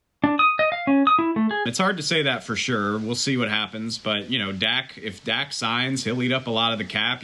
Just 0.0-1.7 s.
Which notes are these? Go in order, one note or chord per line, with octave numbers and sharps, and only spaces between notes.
D4
D#6
D#5
F5
C#4
D#6
E4
A3
G#4